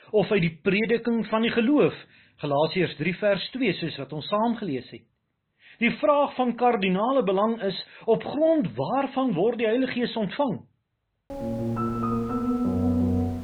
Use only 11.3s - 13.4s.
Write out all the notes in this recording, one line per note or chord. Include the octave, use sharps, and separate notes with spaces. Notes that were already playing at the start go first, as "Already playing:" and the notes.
Already playing: C#4
A#2
A#2
A#2 E6
A#3
D#6
A#3
B3 E6
B3
F#2
B3
F#2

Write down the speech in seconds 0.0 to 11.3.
of uit die prediking van die geloof? Galasiërs 3 vers 2 soos wat ons saam gelees het. Die vraag van kardinale belang is op grond waarvan word die Heilige Gees ontvang?